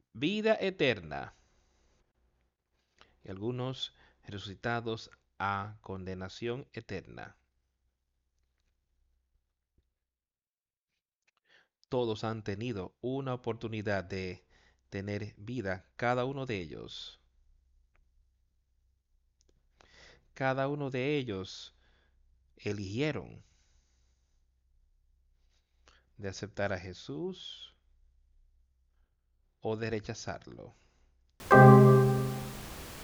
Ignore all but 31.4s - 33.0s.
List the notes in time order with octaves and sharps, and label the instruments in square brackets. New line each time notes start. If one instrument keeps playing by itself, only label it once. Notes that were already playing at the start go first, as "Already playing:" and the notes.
[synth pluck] C3 G#3 G4 C5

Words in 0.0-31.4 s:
vida eterna y algunos resucitados a condenación eterna. Todos han tenido una oportunidad de tener vida, cada uno de ellos. Cada uno de ellos eligieron de aceptar a Jesús o de rechazarlo.